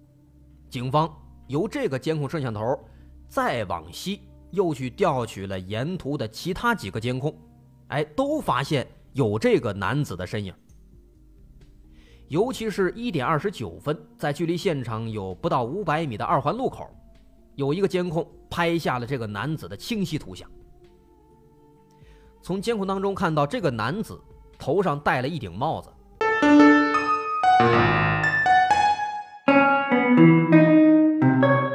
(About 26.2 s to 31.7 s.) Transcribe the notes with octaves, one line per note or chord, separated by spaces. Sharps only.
A4
D4
A4
D#6
F#5
A#2
G#1
A6
F#5
G#5
C#4
B3
E3
D#4
C3
C#5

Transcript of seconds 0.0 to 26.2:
警方由这个监控摄像头再往西，又去调取了沿途的其他几个监控，哎，都发现。有这个男子的身影，尤其是一点二十九分，在距离现场有不到五百米的二环路口，有一个监控拍下了这个男子的清晰图像。从监控当中看到，这个男子头上戴了一顶帽子，